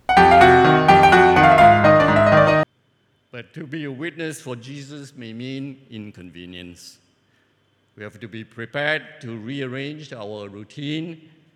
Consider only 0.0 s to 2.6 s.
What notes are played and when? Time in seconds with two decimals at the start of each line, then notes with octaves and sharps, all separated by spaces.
0.09 F#5
0.17 F2 G4 G5
0.31 F5
0.41 C3 F#4 F#5
0.65 D#3
0.88 F2 G4 G5
1.03 G5
1.12 F2 F#4 F#5
1.36 D#3 F#5
1.43 F5
1.51 E5
1.58 G#2 F4 F5
1.84 D#3 D#4 D#5
2.00 D4 D5
2.08 G#2
2.16 E5
2.26 D#5
2.32 D#3 D5
2.47 D#4 D#5